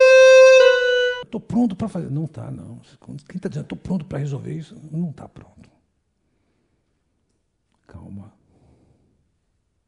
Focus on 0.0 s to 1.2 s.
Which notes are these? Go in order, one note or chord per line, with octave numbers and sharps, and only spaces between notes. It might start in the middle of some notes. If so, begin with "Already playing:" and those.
Already playing: C5
B4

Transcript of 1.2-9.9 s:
estou pronto para fazer. Não está, não. Quem está dizendo, estou pronto para resolver isso, não está pronto. Calma.